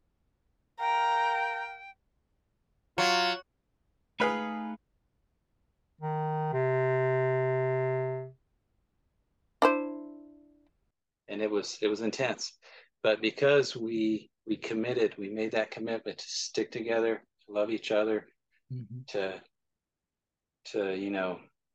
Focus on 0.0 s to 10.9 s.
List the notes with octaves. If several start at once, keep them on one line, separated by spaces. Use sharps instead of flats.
A#4 F5 G5 A#5
F#3 F4
A3 D#4 G#4 B4 F5 B5
D#3
C3
D4 E4 C5